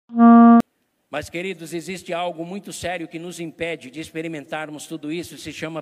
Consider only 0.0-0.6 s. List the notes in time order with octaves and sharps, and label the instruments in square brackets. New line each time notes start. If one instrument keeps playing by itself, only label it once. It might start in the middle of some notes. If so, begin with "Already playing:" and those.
[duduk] A#3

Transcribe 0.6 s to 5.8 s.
Mas, queridos, existe algo muito sério que nos impede de experimentarmos tudo isso, se chama